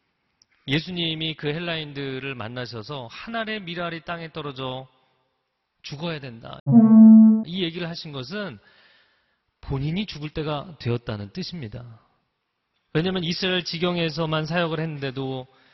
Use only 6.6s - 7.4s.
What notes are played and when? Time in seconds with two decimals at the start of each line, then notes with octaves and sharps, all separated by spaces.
6.66 C#3
6.72 A#3
6.78 A3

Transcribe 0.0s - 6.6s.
예수님이 그 헬라인들을 만나셔서 하늘의 미랄이 땅에 떨어져 죽어야 된다.